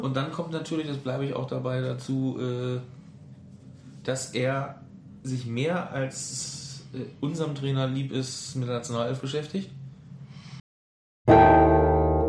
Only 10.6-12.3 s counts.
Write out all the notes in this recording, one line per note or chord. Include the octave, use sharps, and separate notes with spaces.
D#2 D#3 E4 A4 G5